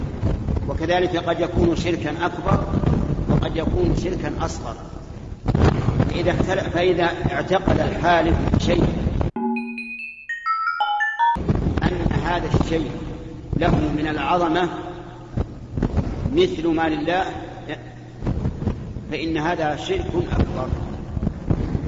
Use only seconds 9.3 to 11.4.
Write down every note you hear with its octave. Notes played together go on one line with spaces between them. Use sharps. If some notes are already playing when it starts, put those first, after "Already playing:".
A#3
D#7
D#7
E7
A#6
E6
F6
G#5
A6
A#5